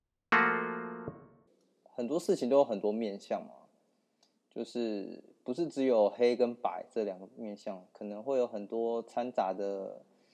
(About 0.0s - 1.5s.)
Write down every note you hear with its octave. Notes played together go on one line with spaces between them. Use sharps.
F3 A3 A#3 F4 F#4